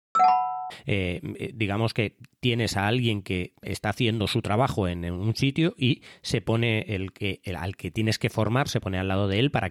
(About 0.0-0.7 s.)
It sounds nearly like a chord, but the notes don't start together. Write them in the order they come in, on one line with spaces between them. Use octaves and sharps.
E6 F#5 A5 B5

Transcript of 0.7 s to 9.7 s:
eh, digamos que tienes a alguien que está haciendo su trabajo en un sitio y se pone el que al que tienes que formar se pone al lado de él para